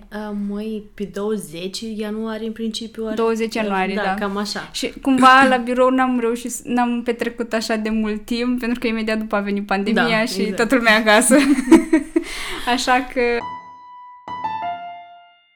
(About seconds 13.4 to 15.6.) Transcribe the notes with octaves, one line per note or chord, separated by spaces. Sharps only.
B5
B5
A5
F5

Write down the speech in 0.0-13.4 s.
Uh, măi, pe 20 ianuarie în principiu. Are... 20 ianuarie, da, da. cam așa. Și cumva la birou n-am reușit, n-am petrecut așa de mult timp pentru că imediat după a venit pandemia da, și exact. toată lumea acasă. așa că